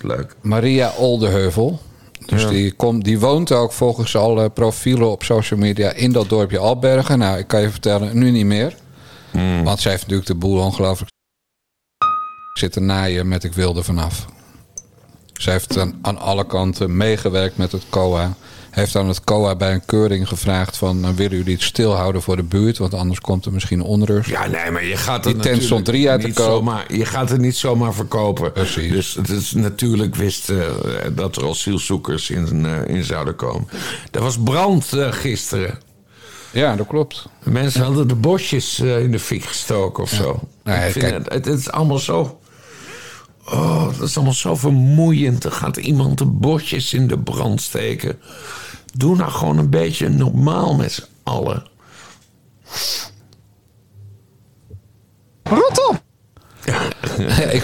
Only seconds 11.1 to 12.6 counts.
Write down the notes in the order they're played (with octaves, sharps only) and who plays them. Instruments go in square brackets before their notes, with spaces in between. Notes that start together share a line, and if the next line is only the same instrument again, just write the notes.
[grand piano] D#6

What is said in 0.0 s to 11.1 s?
Leuk. Maria Oldeheuvel. Dus Ja. die, komt, die woont ook volgens alle profielen op social media in dat dorpje Albergen. Nou, ik kan je vertellen, nu niet meer. Hmm. Want zij heeft natuurlijk de boel ongelooflijk